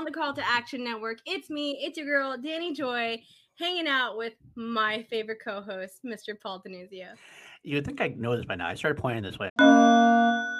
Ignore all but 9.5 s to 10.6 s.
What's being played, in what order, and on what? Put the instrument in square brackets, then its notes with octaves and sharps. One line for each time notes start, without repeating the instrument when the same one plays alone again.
[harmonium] A#3 [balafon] C#4 D#5 [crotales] F#6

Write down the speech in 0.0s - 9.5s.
the Call to Action Network. It's me, it's your girl, Danny Joy, hanging out with my favorite co-host, Mr. Paul Denuzio. You would think I know this by now. I started pointing this way.